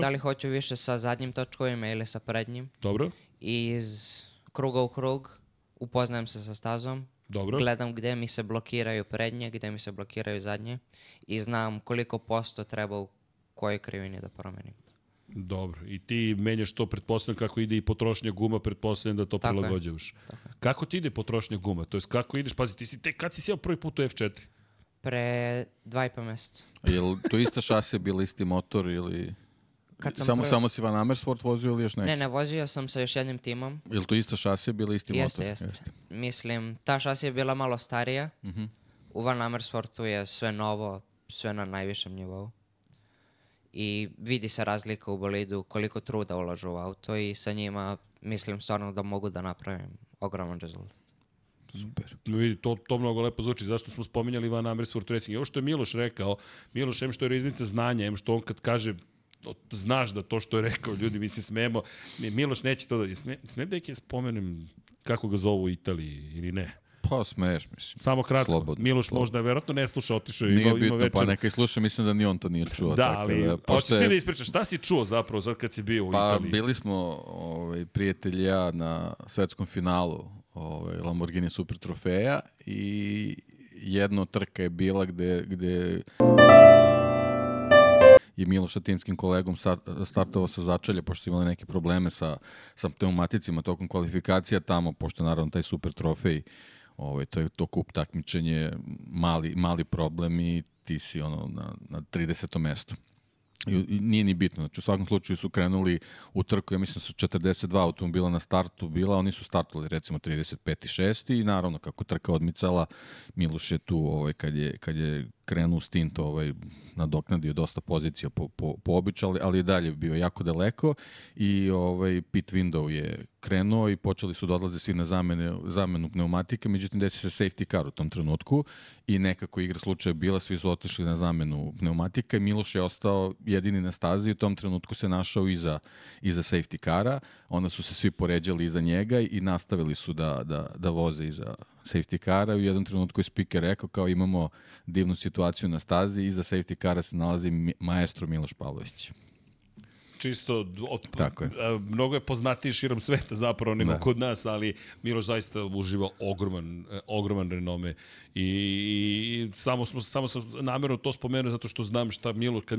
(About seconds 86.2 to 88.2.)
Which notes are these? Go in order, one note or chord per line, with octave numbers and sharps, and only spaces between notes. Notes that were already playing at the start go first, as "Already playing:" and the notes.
Already playing: B2 A3 D4 F4 C5
D5
E5
D5
C5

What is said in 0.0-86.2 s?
Da li hoću više sa zadnjim točkovima ili sa prednjim. Dobro, I iz kruga u krug upoznajem se sa stazom. Dobro. Gledam gde mi se blokiraju prednje, gde mi se blokiraju zadnje. I znam koliko posto treba u kojoj krivini da promenim. Dobro, i ti menjaš to, pretpostavljam kako ide i potrošnja guma, pretpostavljam da to Tako je. prilagođavaš. Kako ti ide potrošnja guma? To jest kako ideš, pazi, ti si tek, kad si sjeo prvi put u F4? Pre dva i po meseca. Jel to ista šasija bila isti motor ili... Kad sam samo, prvi- samo si Van Amersfoort vozio ili još neki? Ne, ne, vozio sam sa još jednim timom. Jel to ista šasija bila isti Jeste, motor? jeste. Mislim, ta šasija je bila malo starija. U Van Amersfoortu je sve novo, sve na najvišem nivou. I vidi se razlika u bolidu, koliko truda ulažu u auto i sa njima mislim stvarno da mogu da napravim ogroman rezultat. Super. Vidi, to, to mnogo lepo zvuči. Zašto smo spominjali Van Amersfoort Racing? I ovo što je Miloš rekao, Miloš, em što je riznica znanja, em što on kad kaže znaš da to što je rekao, ljudi, mi se smemo. Mi- Miloš neće to da... Sme, sme da je spomenem kako ga zovu u Italiji ili ne? Pa smeješ, mislim. Samo kratko. Slobodno, Miloš slobodno. možda verovatno ne sluša, otišao je, ima, ima bitno, večer. pa neka i sluša, mislim da ni on to nije čuo. Da, tako ali da, hoćeš ti da ispričaš, šta si čuo zapravo sad kad si bio u Pa Italiji? bili smo ovaj, prijatelji ja na svetskom finalu ovaj, Lamborghini Super trofeja i jedna trka je bila gde, gde